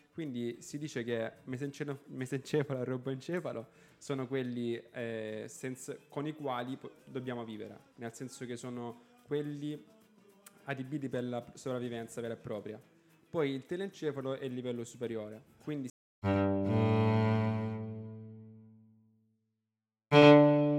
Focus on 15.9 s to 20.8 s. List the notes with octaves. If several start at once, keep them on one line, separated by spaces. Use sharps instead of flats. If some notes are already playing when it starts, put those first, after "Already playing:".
G2
A2
D3